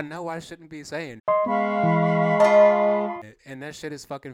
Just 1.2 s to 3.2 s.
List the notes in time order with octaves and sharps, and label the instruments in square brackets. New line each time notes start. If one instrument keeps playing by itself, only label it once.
[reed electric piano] D#5 C6
[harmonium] G#3 [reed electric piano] B3 [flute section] F5 B5 C#6
[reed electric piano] E3
[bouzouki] F4 D#5 [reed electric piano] A5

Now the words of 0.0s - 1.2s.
know I shouldn't be saying